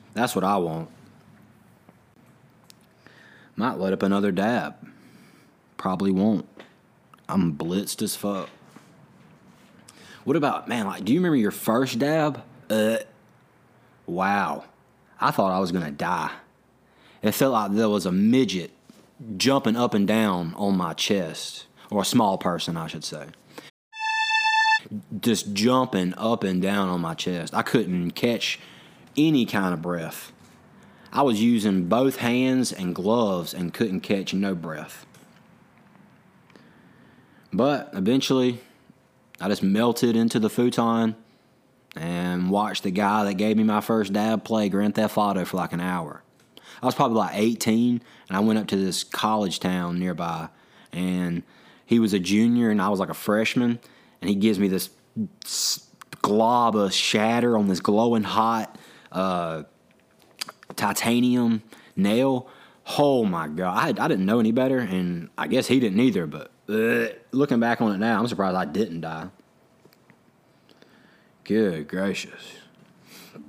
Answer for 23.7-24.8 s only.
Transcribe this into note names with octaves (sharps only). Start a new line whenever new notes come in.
A5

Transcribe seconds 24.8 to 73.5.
Just jumping up and down on my chest. I couldn't catch any kind of breath. I was using both hands and gloves and couldn't catch no breath. But eventually, I just melted into the futon and watched the guy that gave me my first dab play Grand Theft Auto for like an hour. I was probably like 18, and I went up to this college town nearby, and he was a junior, and I was like a freshman, and he gives me this glob of shatter on this glowing hot uh, titanium nail. Oh my god, I, I, didn't know any better, and I guess he didn't either. But uh, looking back on it now, I'm surprised I didn't die. Good gracious.